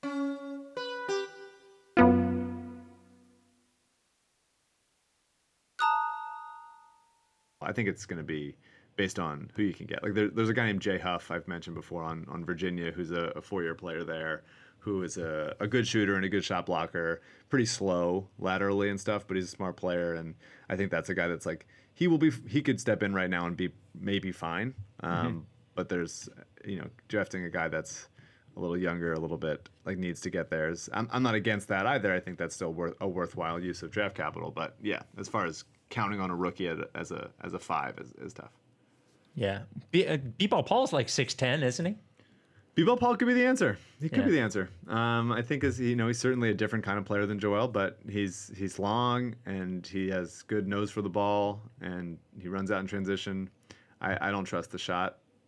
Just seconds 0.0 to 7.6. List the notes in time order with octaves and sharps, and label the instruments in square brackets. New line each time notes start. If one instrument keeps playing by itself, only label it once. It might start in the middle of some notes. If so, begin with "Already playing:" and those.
[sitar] C#4
B4
G4
[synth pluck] F#2 B3 F4
[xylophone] A5 A#5 D#6 F#6